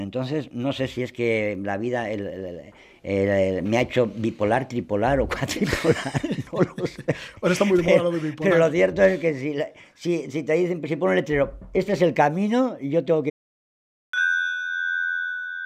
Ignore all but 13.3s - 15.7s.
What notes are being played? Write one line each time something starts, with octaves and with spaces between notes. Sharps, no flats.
F#6 G6